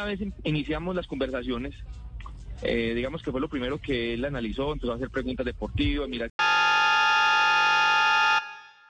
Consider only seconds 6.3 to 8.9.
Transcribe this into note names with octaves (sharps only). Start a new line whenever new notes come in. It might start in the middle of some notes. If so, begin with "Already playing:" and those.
G#5 A5 D#6 F6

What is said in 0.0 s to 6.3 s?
vez in- iniciamos las conversaciones, eh, digamos que fue lo primero que él analizó, empezó a hacer preguntas deportivas, mirar